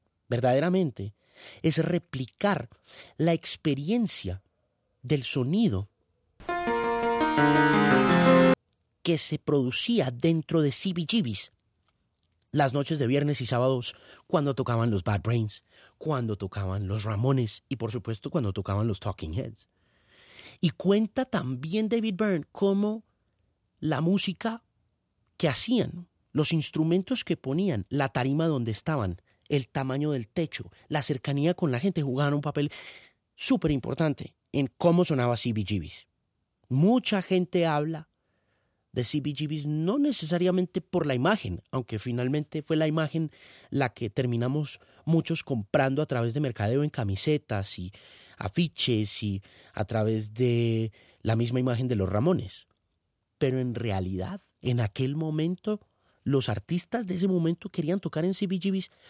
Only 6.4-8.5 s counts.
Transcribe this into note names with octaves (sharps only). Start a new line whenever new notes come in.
F4
A#3
A#3
A#3
D#4
D3
D#4
G#3
C3
F3
C4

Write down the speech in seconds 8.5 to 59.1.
que se producía dentro de CBGBs las noches de viernes y sábados cuando tocaban los Bad Brains, cuando tocaban los Ramones y por supuesto cuando tocaban los Talking Heads. Y cuenta también David Byrne cómo la música que hacían los instrumentos que ponían, la tarima donde estaban, el tamaño del techo, la cercanía con la gente jugaban un papel súper importante en cómo sonaba CBGBs. Mucha gente habla de CBGBs no necesariamente por la imagen, aunque finalmente fue la imagen la que terminamos muchos comprando a través de mercadeo en camisetas y afiches y a través de la misma imagen de los Ramones. Pero en realidad, en aquel momento, los artistas de ese momento querían tocar en CBGBs